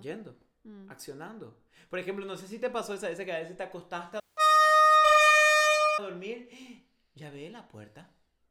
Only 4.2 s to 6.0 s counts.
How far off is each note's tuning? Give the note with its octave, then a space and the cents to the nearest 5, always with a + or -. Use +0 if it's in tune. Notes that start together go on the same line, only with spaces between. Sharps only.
D#5 -10
D#5 -35